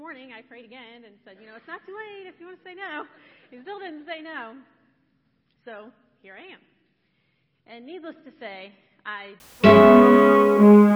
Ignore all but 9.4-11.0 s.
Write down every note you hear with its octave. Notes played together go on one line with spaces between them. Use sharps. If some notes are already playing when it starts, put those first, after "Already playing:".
G#3 B3 C#4 E5
G#3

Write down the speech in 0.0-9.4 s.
morning, I prayed again and said, you know, it's not too late if you want to say no. He still didn't say no. So here I am. And needless to say, I